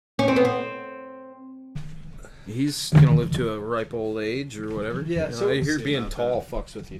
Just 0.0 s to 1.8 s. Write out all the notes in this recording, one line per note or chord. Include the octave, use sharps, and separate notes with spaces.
C#4
C4
B3
C4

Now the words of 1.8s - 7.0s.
He's gonna live to a ripe old age or whatever. Yeah, You know, so- I hear See being about tall fucks with you.